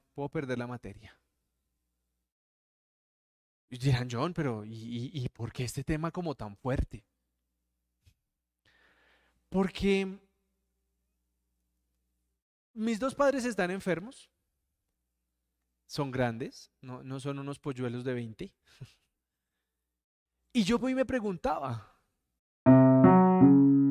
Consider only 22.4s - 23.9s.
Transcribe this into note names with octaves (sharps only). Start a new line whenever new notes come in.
C3
F#3
C#3